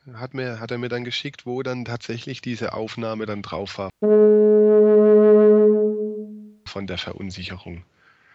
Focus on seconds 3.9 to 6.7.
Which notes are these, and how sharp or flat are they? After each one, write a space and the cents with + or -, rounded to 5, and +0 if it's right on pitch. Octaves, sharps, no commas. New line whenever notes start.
G#3 +35